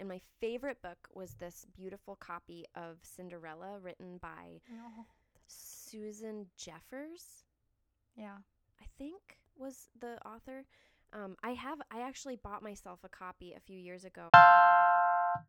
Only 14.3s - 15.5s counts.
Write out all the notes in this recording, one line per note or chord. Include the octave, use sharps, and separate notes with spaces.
F5 A5 C6 E6 F6 G6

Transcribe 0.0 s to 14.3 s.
And my favorite book was this beautiful copy of Cinderella written by Oh. Susan Jeffers. Yeah. I think was the author. Um, I have I actually bought myself a copy a few years ago.